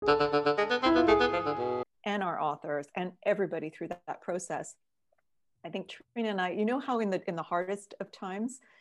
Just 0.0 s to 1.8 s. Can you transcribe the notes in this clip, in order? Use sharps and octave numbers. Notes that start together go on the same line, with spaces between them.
G#4
D3 A4
D3
D3
D3
G#3
B3
C4
E4
B3 F4
A3 G#4
B3
F3
D3
B2